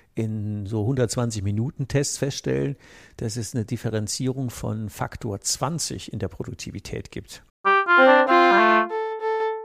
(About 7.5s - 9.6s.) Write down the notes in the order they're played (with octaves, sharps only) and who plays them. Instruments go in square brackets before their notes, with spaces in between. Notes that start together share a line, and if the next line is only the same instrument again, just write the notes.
[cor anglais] G4
F4
[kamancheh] C4
[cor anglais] D4
[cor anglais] C4 [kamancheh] F4
[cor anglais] G3
A3
[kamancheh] A4
A4